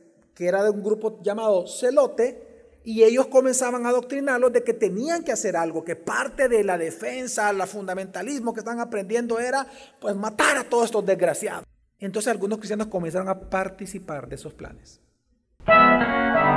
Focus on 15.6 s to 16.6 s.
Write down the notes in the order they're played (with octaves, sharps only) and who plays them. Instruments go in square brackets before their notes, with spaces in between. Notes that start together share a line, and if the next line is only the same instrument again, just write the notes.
[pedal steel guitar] F3 G#3 B3 [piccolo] E5
[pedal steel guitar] A#3 C#4 F#4
[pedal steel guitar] D3 G3 B3 D#4 [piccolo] E5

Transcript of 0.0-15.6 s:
que era de un grupo llamado celote y ellos comenzaban a adoctrinarlos de que tenían que hacer algo, que parte de la defensa, el fundamentalismo que están aprendiendo era pues matar a todos estos desgraciados. Entonces algunos cristianos comenzaron a participar de esos planes